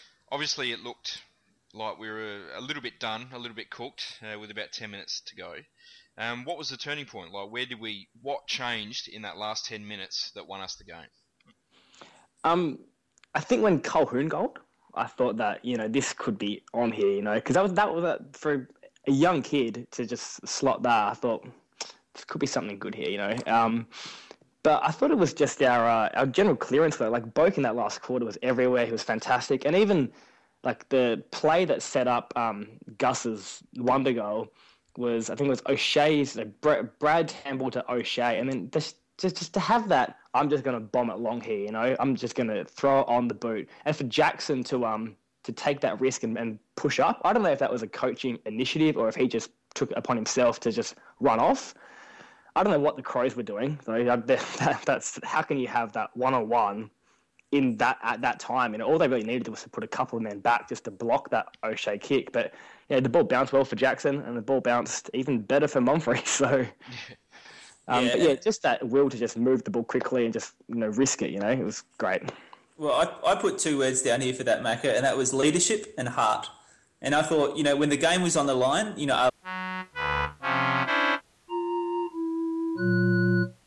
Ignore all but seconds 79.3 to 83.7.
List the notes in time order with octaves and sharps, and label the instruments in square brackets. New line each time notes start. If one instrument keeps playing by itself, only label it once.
[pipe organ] F#3
D2 B4
C3 F3 C#4
C#4 D4 E4 C5
F4 A#5
E4
A#2 F#3 F4 F#6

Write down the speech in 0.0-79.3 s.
obviously, it looked like we were a little bit done, a little bit cooked, uh, with about ten minutes to go. Um, what was the turning point? Like, where did we? What changed in that last ten minutes that won us the game? Um, I think when Colquhoun gold, I thought that you know this could be on here, you know, because that was that was a, for a young kid to just slot that, I thought this could be something good here, you know. Um, but I thought it was just our uh, our general clearance though. Like Boak in that last quarter was everywhere. He was fantastic, and even like the play that set up um, Gus's wonder goal was I think it was O'Shea's Brad handball to O'Shea, and then just just just to have that, I'm just gonna bomb it long here. You know, I'm just gonna throw it on the boot, and for Jackson to um to take that risk and, and push up. I don't know if that was a coaching initiative or if he just took it upon himself to just run off. I don't know what the Crows were doing. So that, that's how can you have that one on one in that at that time? And all they really needed was to put a couple of men back just to block that O'Shea kick. But yeah, the ball bounced well for Jackson, and the ball bounced even better for Monfries. So. Um, yeah. But yeah, just that will to just move the ball quickly and just you know risk it. You know, it was great. Well, I, I put two words down here for that, Macca, and that was leadership and heart. And I thought, you know, when the game was on the line, you know, our